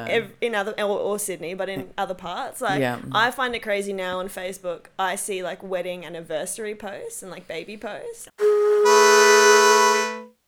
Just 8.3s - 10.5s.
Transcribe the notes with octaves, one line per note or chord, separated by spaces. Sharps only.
G#4
A3 B4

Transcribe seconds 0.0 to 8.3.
ev- in other or, or Sydney, but in other parts. Like Yeah. I find it crazy now on Facebook. I see like wedding anniversary posts and like baby posts.